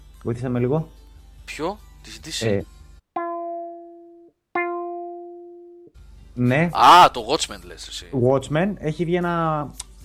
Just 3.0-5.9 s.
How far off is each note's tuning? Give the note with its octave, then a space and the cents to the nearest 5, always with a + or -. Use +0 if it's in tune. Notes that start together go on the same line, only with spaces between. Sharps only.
F4 -40
F4 -5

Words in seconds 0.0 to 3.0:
Βοηθήσαμε λίγο. Ποιο; Της DC. Ε,